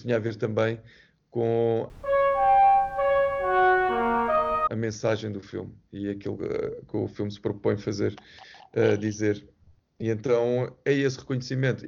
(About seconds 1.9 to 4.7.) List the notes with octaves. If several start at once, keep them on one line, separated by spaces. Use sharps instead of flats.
C#5
G5
C#5
F#4
A#3
D#5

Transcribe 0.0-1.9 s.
tinha a ver também com